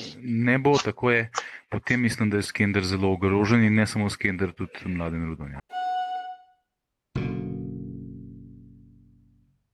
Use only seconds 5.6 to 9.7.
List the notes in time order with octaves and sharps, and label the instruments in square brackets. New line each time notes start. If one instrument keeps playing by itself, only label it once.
[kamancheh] F#5
[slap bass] F#1 B2 D3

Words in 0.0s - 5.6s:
ne bo, tako je. Potem mislim, da je Skender zelo ogrožen in ne samo Skender, tudi mladi Rudonja.